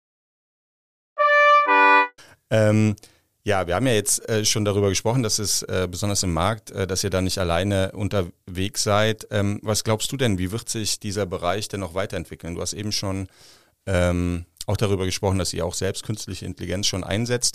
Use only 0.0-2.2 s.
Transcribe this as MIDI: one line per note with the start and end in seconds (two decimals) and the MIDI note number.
1.19 1.62 74
1.67 2.00 62
1.67 2.00 67
1.67 2.00 71